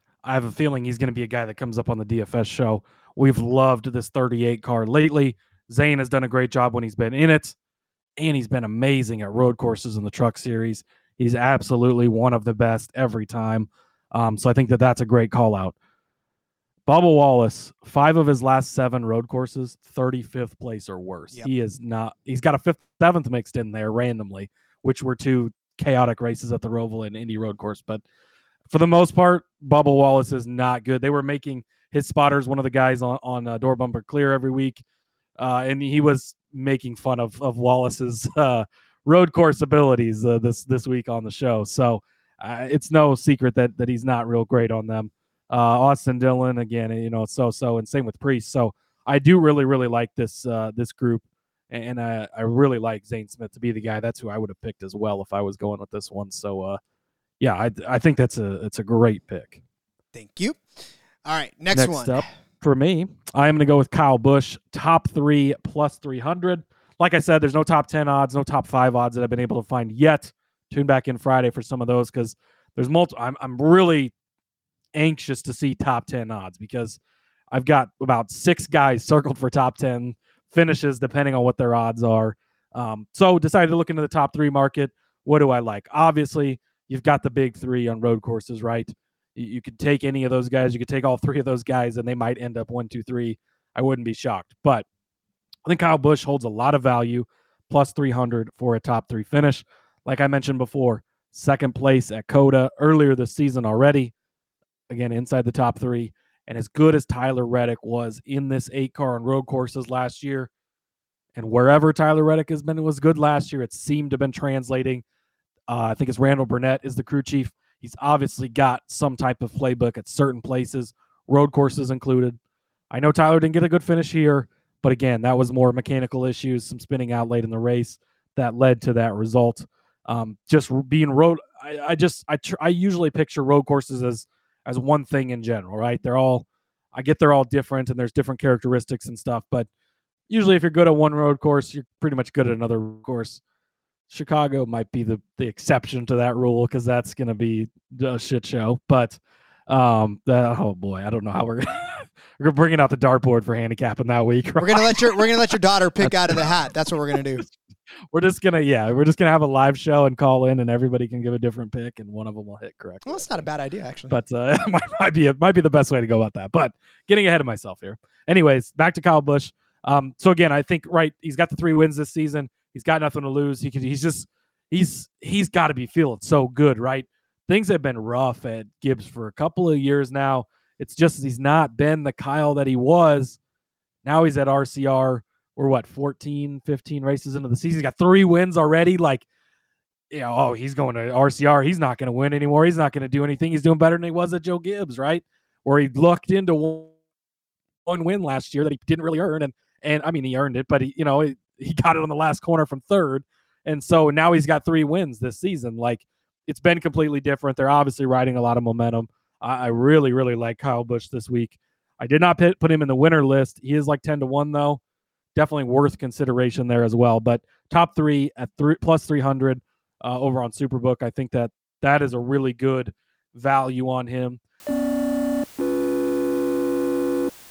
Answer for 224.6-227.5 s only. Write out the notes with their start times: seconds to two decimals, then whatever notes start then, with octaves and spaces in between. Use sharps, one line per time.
224.67 B3 C#4 D5
225.59 C#4 F4 B4